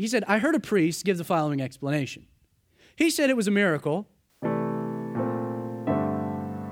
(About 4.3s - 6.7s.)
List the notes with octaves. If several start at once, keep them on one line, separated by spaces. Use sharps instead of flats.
C3 E3 A3 D5
A#2 A3 C4
G2 D3 A3 C4 E5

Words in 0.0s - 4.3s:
He said, I heard a priest give the following explanation. He said it was a miracle,